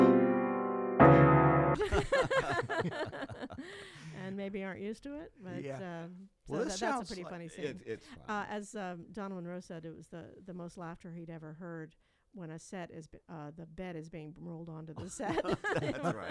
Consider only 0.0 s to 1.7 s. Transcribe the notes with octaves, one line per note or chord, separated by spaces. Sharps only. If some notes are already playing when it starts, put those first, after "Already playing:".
Already playing: B2 G3 C4 F4
D2 C#3 E3